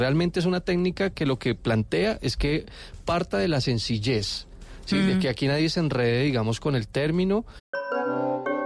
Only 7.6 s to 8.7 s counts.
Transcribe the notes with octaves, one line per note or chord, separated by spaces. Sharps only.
C#5 B5
B3 C#4 B4 C#5 B5
C3 C4 D4
C4 D4 G4 C#5